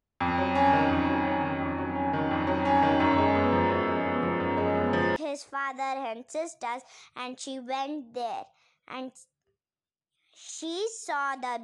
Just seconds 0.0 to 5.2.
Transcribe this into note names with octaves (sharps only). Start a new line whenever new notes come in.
F2
F#3
C#4
D#3
F2
F#3
C#4
D#3
F2
F#3
C#4
D#3
F2
F#3
C#4
D#3
F#2
G#3
B3
F3
F#2
G#3
B3
F3
F#2
G#3
B3
F3